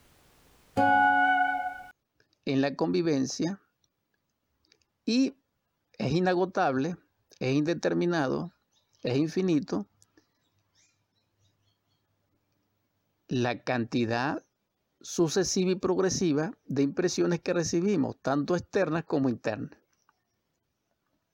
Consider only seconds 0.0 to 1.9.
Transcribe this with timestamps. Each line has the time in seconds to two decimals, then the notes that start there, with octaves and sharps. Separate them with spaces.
0.77 C#4 F#5